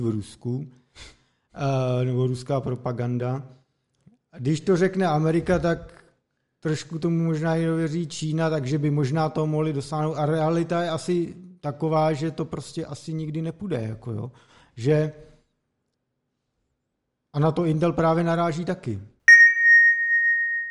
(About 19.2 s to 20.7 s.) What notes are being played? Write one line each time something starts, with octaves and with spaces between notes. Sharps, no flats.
A#6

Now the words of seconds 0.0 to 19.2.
v Rusku, eh, nebo ruská propaganda. Když to řekne Amerika, tak trošku tomu možná i věří Čína, takže by možná to mohli dosáhnout. A realita je asi taková, že to prostě asi nikdy nepůjde. Jako jo. Že a na to Intel právě naráží taky.